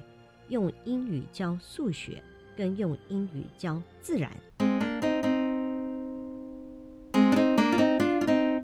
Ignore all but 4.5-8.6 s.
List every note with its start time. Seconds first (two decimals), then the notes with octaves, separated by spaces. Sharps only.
4.60 G#3 C4
4.80 A#3 D4
5.02 C4 D#4
5.23 C4 D#4
7.14 G#3 C4
7.32 D4
7.36 C4 D#4
7.58 A#3 D4
7.72 F4
7.78 C4 D#4
8.00 D4 F4
8.21 F4
8.27 C4 D#4